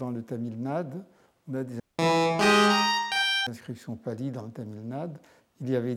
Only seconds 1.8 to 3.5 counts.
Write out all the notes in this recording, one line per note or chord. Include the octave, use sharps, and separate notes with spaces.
E3
G#3 G4 D#5
A#5
G5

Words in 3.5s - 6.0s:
inscriptions Pali dans le Tamil Nadu. Il y avait